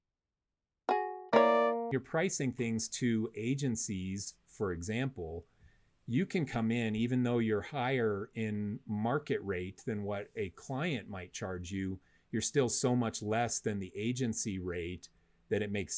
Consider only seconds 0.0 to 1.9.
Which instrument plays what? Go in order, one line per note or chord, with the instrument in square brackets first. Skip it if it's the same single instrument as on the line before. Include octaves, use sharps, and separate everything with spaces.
[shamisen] F#4 G#4
[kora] A#3 [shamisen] E4 C#5 [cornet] D5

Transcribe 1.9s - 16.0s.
you're pricing things to agencies, for example, you can come in even though you're higher in market rate than what a client might charge you, you're still so much less than the agency rate that it makes